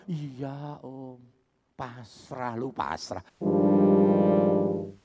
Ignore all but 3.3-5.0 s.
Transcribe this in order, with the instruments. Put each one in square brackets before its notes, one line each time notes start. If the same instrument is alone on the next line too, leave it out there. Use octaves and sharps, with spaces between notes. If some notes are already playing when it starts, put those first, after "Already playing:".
[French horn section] G2 D#3 F3 G3 G#3 D4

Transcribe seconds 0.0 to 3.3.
Iya om. Pasrah lu pasrah.